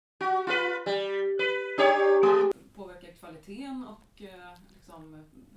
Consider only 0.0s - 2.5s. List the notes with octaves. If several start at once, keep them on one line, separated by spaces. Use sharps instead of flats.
F#4
F4 F#4 B4
G3
B4
D4 G4 C#5
G#3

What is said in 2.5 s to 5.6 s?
påverkar kvaliteten och eh, liksom,